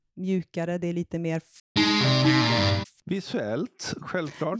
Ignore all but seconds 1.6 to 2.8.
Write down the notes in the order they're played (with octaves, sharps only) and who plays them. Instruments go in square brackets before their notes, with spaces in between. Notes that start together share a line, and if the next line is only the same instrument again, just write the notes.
[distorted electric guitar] G#3 [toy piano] D#4
[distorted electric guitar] C3 [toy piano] G4 D5
[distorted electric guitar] C3 [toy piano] D#4
[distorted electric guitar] A#2
[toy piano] G4 D5
[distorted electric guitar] G2